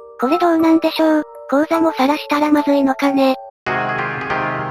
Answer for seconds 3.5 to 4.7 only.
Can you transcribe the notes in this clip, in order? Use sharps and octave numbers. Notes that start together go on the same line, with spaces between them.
C3 D#3 G#3 F#4 G#4
G#4
F4 G4
G#4
C3 D#3 G#3 F4 G4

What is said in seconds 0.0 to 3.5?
これどうなんでしょう。口座も晒したらまずいのかね。